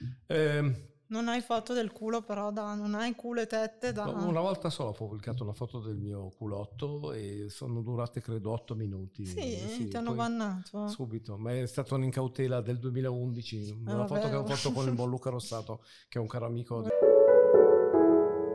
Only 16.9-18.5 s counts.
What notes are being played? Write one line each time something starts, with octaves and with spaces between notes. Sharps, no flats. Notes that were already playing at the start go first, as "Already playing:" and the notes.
Already playing: B4 D5
A4 C#5
G#4 B4
F#4 A4
E4 G#4